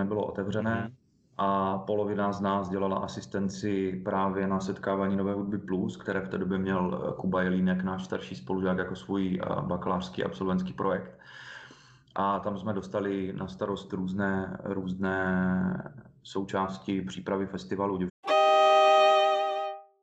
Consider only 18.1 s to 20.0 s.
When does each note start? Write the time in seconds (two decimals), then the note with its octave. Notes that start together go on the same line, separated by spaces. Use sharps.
18.26 G4 D#5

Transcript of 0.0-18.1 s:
nebylo otevřené. A polovina z nás dělala asistenci právě na setkávání Nové hudby Plus, které v té době měl eh, Kuba Jelínek, náš starší spolužák, jako svůj bakalářský absolventský projekt. A tam jsme dostali na starost různé, různé součásti přípravy festivalu,